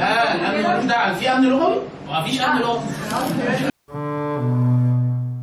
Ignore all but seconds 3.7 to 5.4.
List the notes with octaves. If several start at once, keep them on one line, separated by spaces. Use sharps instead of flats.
D3
B2